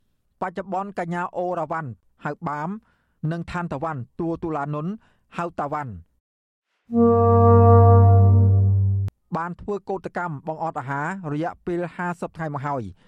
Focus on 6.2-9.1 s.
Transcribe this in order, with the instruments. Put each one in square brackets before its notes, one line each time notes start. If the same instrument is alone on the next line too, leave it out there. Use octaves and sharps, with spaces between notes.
[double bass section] G2 [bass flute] A#3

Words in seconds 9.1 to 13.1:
បានធ្វើកោតកម្មបង្អត់អាហាររយៈពេល50ថ្ងៃមកហើយ